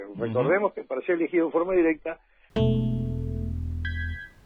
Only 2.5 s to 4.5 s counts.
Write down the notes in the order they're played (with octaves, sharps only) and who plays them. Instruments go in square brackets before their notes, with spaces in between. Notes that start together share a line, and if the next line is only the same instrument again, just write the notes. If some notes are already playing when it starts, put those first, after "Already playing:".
[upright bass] E1 [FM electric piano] A3
[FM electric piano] G6 G#6 B6